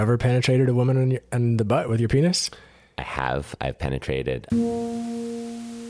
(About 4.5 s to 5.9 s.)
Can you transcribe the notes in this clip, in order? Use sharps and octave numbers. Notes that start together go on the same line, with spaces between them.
A#3